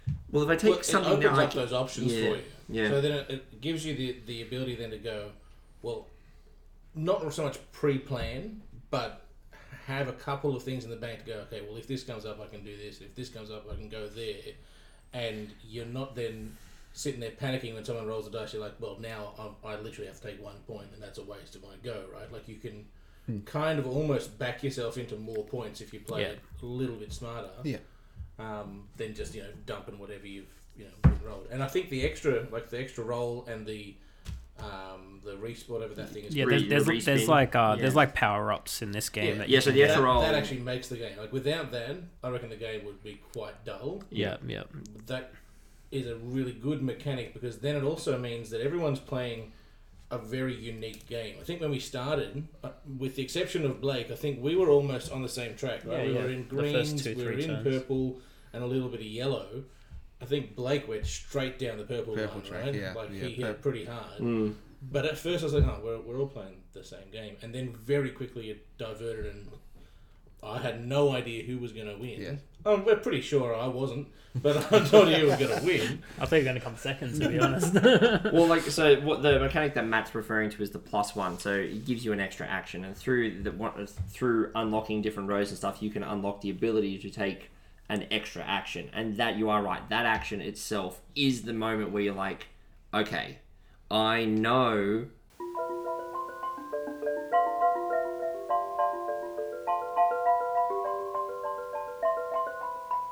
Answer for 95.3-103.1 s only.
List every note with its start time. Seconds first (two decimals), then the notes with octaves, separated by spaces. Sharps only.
95.40 F4
95.55 B4 E5 B5
95.70 F4
95.84 B4 E5 B5
95.99 C5
96.13 G5 C6
96.29 C5
96.43 G5 C6
96.58 D4
96.73 A4 D5
96.87 D4
97.02 A4 D5
97.17 E4
97.32 B4 F5 C6
97.46 E4
97.61 B4 F5 C6
97.75 F4
97.90 B4 E5
98.05 F4
98.19 B4 E5
98.34 G4
98.49 D5 F5 A5 C6
98.64 G4
98.79 D5 F5 A5 C6
98.93 F4
99.08 A4 D5
99.23 F4
99.37 A4 D5
99.52 B4
99.67 F5 A5 C6
99.81 B4
99.96 F5 A5 C6
100.11 B4
100.26 F5 B5
100.40 B4
100.55 F5 B5
100.70 G4
100.84 D5 G5 C6
100.99 G4
101.14 D5 G5 C6
101.29 B4
101.43 D5 A5 C6
101.58 B4
101.73 D5 A5 C6
101.88 B4
102.03 E5 G5 C6
102.17 B4
102.32 E5 G5 C6
102.47 C5
102.61 G5 B5
102.76 C5
102.91 G5 B5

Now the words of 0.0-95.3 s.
well, if I take Well, it something opens now, up can- those options Yeah, for you. yeah. So then it, it gives you the the ability then to go, well, not so much pre-plan, but have a couple of things in the bank to go. Okay, well, if this comes up, I can do this. If this comes up, I can go there, and you're not then sitting there panicking when someone rolls the dice. You're like, well, now I, I literally have to take one point, and that's a waste of my go, right? Like you can. Kind of almost back yourself into more points if you play Yeah. it a little bit smarter Yeah. um, than just you know dumping whatever you've you know been rolled. And I think the extra like the extra roll and the um, the respawn, whatever that thing is. Yeah, Re- there's, the there's, there's like uh, there's like power ups in this game. that Yeah, you so can the get. extra roll- that, that actually makes the game like without that, I reckon the game would be quite dull. Yeah, yeah. That is a really good mechanic because then it also means that everyone's playing a very unique game. I think when we started, uh, with the exception of Blake, I think we were almost on the same track. Right? Yeah, we yeah. were in greens, two, we were in turns. purple, and a little bit of yellow. I think Blake went straight down the purple, Purple line, track, right? yeah, like yeah, he hit pur- it pretty hard. Mm. But at first I was like, oh, we're, we're all playing the same game. And then very quickly it diverted and I had no idea who was going to win. Yeah. Oh, we're pretty sure I wasn't, but I thought he was going to win. I thought you were going to come second, to be honest. well, like so, what the mechanic that Matt's referring to is the plus one. So it gives you an extra action, and through the one- through unlocking different rows and stuff, you can unlock the ability to take an extra action. And that you are right. That action itself is the moment where you're like, okay, I know